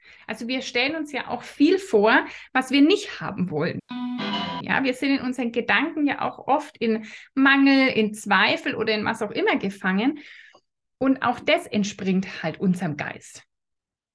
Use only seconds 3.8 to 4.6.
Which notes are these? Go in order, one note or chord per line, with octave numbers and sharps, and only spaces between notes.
B3
G#3 D4 E4 G4 A#4 B4
F#2 C5 F5 B5
F2